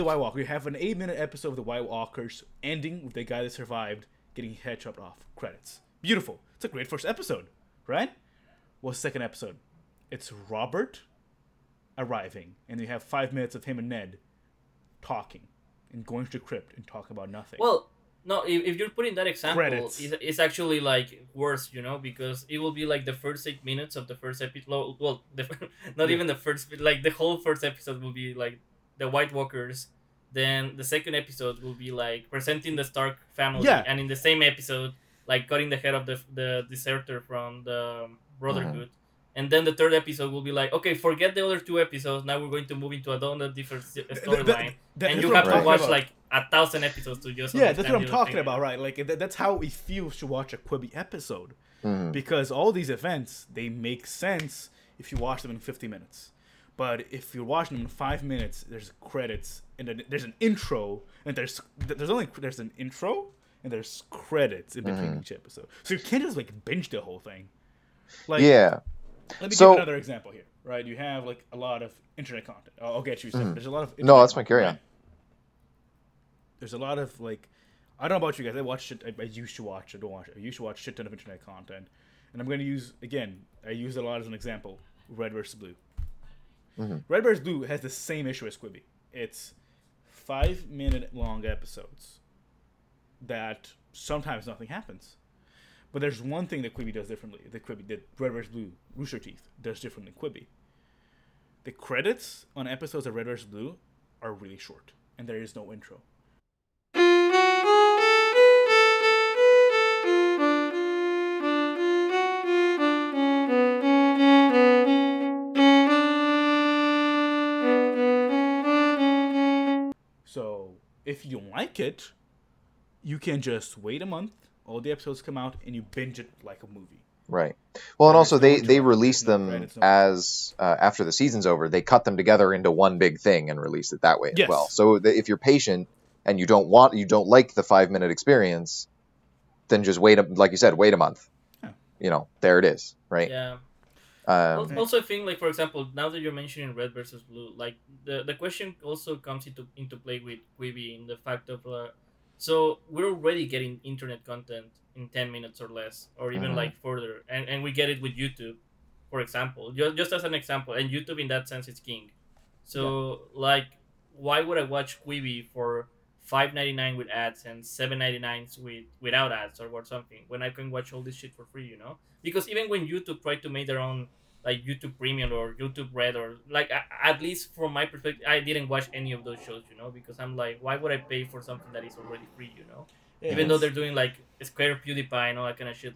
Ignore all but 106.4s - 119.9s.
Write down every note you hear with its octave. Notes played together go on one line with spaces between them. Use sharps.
F4
F#4
G#4
A4
B4
A4
A4
B4
A4
F4
D4
F4
D4
F4
F#4
F4
D4
C#4
B3
C#4
C#4
B3
C#4
C#4
D4
B3
B3
C#4
D4
C#4
C#4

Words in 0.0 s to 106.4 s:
the White Walker. You have an eight-minute episode of the White Walkers ending with the guy that survived getting his head chopped off. Credits. Beautiful. It's a great first episode, right? Well, second episode? It's Robert arriving, and you have five minutes of him and Ned talking and going to the crypt and talking about nothing. Well, no, if, if you're putting that example, Credits. it's, it's actually like worse, you know, because it will be like the first eight minutes of the first episode. Well, the, not Yeah. even the first, like the whole first episode will be like the White Walkers. Then the second episode will be like presenting the Stark family, Yeah. and in the same episode, like cutting the head of the the deserter from the Brotherhood. Uh-huh. And then the third episode will be like, okay, forget the other two episodes. Now we're going to move into another different s- Th- th- storyline, and you have I'm to watch like a thousand episodes to just yeah, that's what I'm talking thing. about, right? Like that, that's how it feels to watch a Quibi episode. mhm, because all these events they make sense if you watch them in 50 minutes but if you're watching them in five minutes there's credits and then there's an intro and there's there's only there's an intro and there's credits in between Mhm. each episode so you can't just like binge the whole thing like yeah, let me So- give another example here right you have like a lot of internet content i'll, I'll get you Steph. Mhm. there's a lot of No, that's fine, content, carry right? There's a lot of like I don't know about you guys. I watch shit. I, I used to watch. I don't watch. I used to watch shit ton of internet content, and I'm going to use again. I use it a lot as an example. Red versus Blue. Mhm. Red versus Blue has the same issue as Quibi. It's five minute long episodes that sometimes nothing happens. But there's one thing that Quibi does differently. That Quibi did Red vs. Blue, Rooster Teeth does different than Quibi. The credits on episodes of Red vs. Blue are really short, and there is no intro.